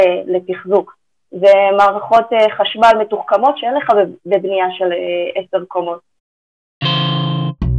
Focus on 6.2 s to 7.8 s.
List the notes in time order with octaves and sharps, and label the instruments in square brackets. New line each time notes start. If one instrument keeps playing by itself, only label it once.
[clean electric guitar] C#3 E3 C5
[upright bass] B1